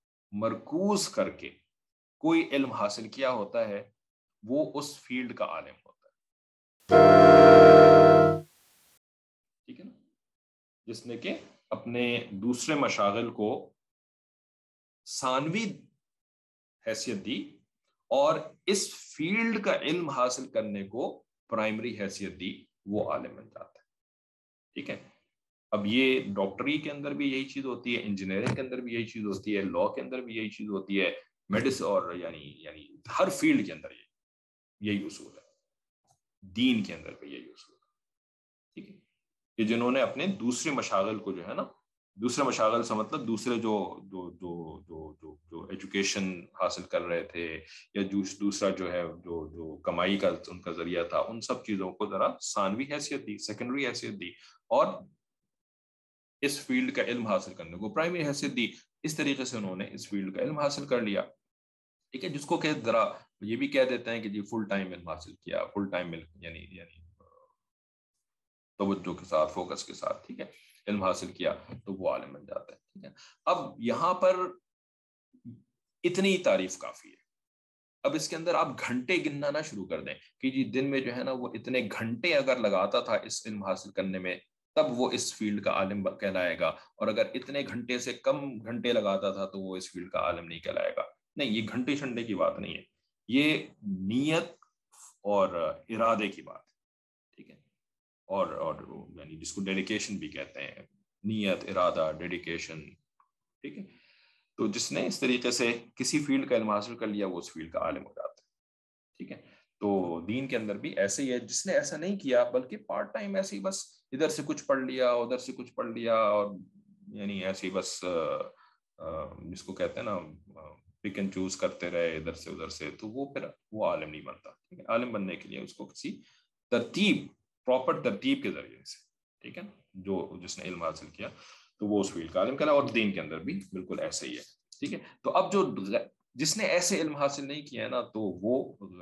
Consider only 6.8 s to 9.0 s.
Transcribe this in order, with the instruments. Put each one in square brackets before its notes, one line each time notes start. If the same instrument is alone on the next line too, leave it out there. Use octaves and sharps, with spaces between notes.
[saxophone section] G2 D#3 F4 A#4 E5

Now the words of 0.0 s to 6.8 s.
مرکوز کر کے کوئی علم حاصل کیا ہوتا ہے، وہ اس فیلڈ کا عالم ہوتا ہے۔